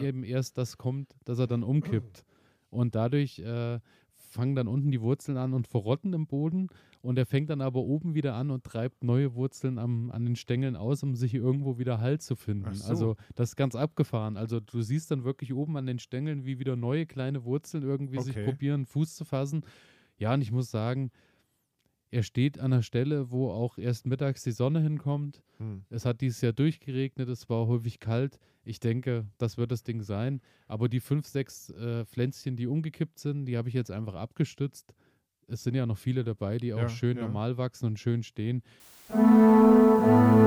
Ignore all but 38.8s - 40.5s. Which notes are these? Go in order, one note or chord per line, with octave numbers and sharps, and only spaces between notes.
A3 B3
A2 A3 B3